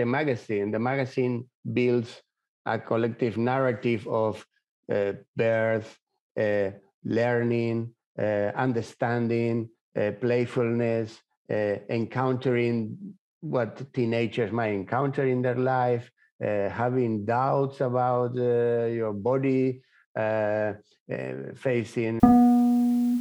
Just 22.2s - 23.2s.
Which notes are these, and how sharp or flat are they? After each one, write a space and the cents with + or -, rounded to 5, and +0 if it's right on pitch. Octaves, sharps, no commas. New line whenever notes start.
B3 -35